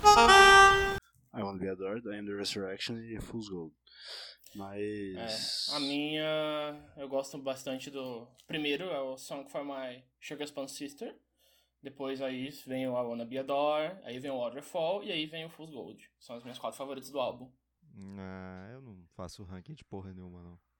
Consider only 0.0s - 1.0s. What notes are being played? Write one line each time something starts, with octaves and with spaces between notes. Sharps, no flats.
G#4
A#3
G4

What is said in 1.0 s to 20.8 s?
I Wanna Be Adored, I Am the Resurrection e Fool's Gold. Mas. É, a minha. Eu gosto bastante do. Primeiro é o Song for My Sugar Spun Sister. Depois aí vem o I Wanna Be a Door, aí vem o Waterfall e aí vem o Fool's Gold. São as minhas quatro favoritas do álbum. Ah, eu não faço ranking de porra nenhuma, não.